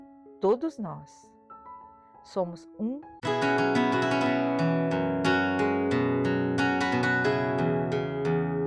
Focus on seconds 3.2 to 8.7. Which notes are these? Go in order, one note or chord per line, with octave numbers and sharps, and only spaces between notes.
B2 E4 G#4
C#4 F#4
F#3 C#4
B3 E4
B2 F#4
E4
C#4
B2 B3 E4
E3
F#2
F#2 C#4 F#4
G#3
B2
F#3
F#3 C#4 F#4
F#4 B4
B2
F#4 B4
C#3 E4 G#4
E2
C#3
E2